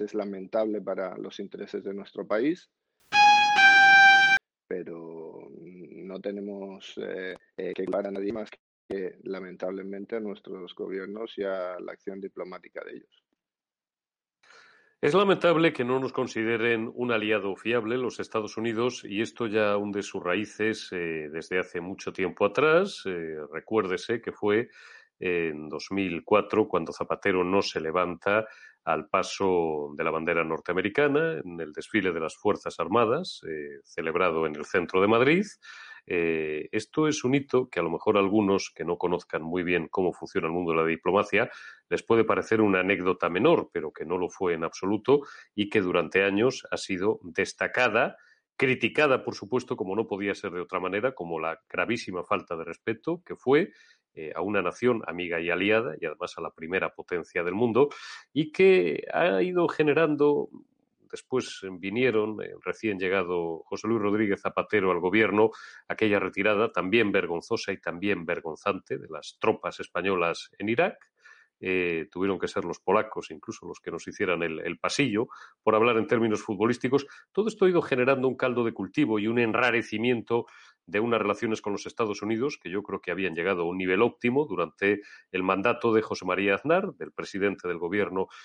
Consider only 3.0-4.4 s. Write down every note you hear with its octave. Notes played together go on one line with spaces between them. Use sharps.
G#5
G5